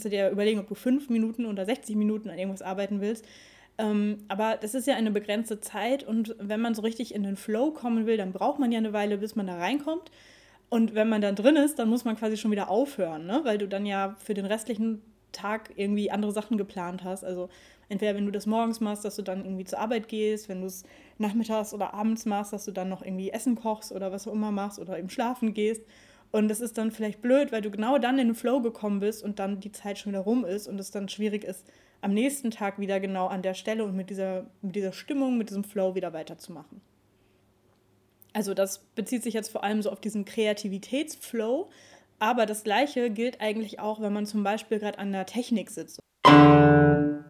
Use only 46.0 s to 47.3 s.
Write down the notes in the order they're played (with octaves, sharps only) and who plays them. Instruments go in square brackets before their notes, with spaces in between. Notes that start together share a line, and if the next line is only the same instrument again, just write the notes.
[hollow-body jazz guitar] E2 D3 B5 C6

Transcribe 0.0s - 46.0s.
du dir überlegen, ob du 5 Minuten oder 60 Minuten an irgendwas arbeiten willst. Ähm, aber das ist ja eine begrenzte Zeit und wenn man so richtig in den Flow kommen will, dann braucht man ja eine Weile, bis man da reinkommt. Und wenn man dann drin ist, dann muss man quasi schon wieder aufhören, ne? weil du dann ja für den restlichen Tag irgendwie andere Sachen geplant hast. Also entweder wenn du das morgens machst, dass du dann irgendwie zur Arbeit gehst, wenn du es nachmittags oder abends machst, dass du dann noch irgendwie Essen kochst oder was auch immer machst oder eben schlafen gehst. Und das ist dann vielleicht blöd, weil du genau dann in den Flow gekommen bist und dann die Zeit schon wieder rum ist und es dann schwierig ist, am nächsten Tag wieder genau an der Stelle und mit dieser, mit dieser Stimmung, mit diesem Flow wieder weiterzumachen. Also das bezieht sich jetzt vor allem so auf diesen Kreativitätsflow, aber das Gleiche gilt eigentlich auch, wenn man zum Beispiel gerade an der Technik sitzt